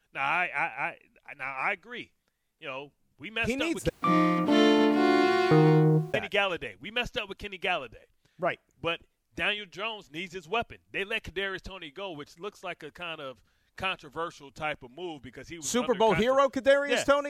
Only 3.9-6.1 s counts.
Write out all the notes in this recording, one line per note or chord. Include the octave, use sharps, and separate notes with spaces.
F3 D#4 D6
A3 D4 F4 A4
F4 F#4
D#3